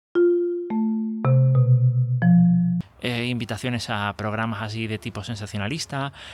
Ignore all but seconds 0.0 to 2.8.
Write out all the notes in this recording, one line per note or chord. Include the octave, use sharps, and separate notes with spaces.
F4
A3
C3
B2
F3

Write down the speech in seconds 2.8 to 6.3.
eh, invitaciones a programas así de tipo sensacionalista.